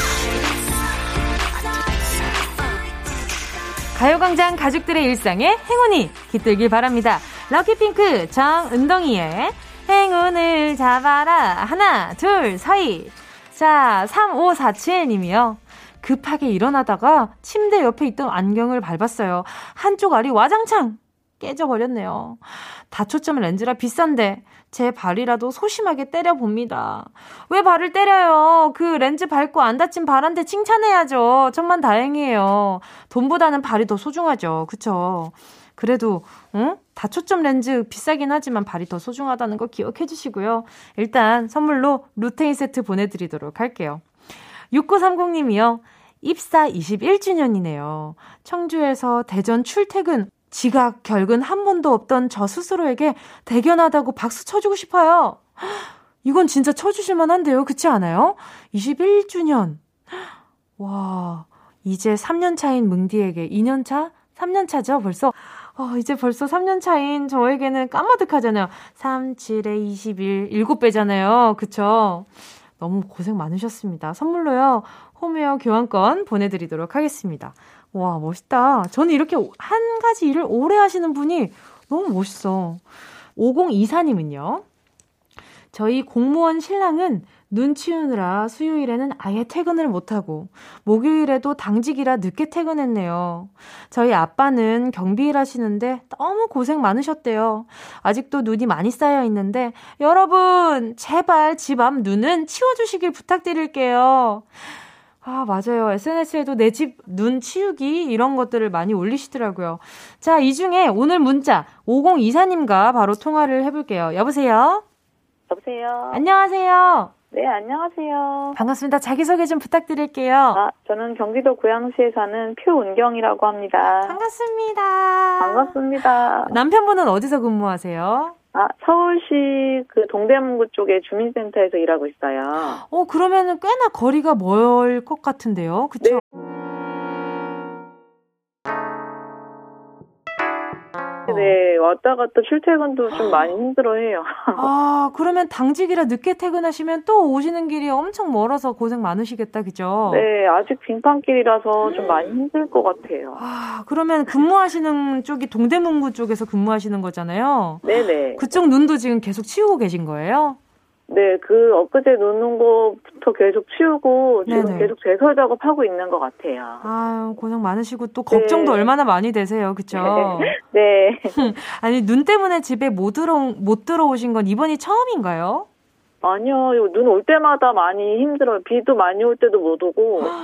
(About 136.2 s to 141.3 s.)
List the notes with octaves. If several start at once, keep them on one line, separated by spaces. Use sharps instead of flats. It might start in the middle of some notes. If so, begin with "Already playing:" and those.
F3 B3 C#4 D4 A#4
C#3 A3 D#4
E5
D4 E4 F#4 G#4 D5
F3 C#4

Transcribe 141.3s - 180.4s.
네네. 왔다 갔다 출퇴근도 좀 많이 힘들어 해요. 아, 그러면 당직이라 늦게 퇴근하시면 또 오시는 길이 엄청 멀어서 고생 많으시겠다. 그죠? 네, 아직 빙판길이라서 좀 많이 힘들 것 같아요. 아, 그러면 근무하시는 쪽이 동대문구 쪽에서 근무하시는 거잖아요. 네네. 그쪽 눈도 지금 계속 치우고 계신 거예요? 네, 그 엊그제 놓는 거부터 계속 치우고 지금 네네. 계속 제설 작업하고 있는 것 같아요. 아유, 고생 많으시고 또 걱정도 네. 얼마나 많이 되세요. 그쵸? 네. 아니, 눈 때문에 집에 못 들어, 못 들어오신 건 이번이 처음인가요? 아니요, 눈 올 때마다 많이 힘들어요. 비도 많이 올 때도 못 오고,